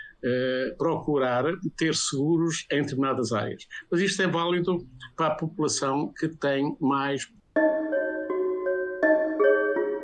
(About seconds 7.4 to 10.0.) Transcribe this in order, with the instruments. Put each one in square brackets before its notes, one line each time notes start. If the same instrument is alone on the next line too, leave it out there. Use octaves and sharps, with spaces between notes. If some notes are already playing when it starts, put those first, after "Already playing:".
[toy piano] D#4 D#5
F#4 C#5
F#4
C#5
D#4 D#5
G#4 C#5
F4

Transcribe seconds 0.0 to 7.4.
eh, procurar ter seguros em determinadas áreas. Mas isto é válido para a população que tem mais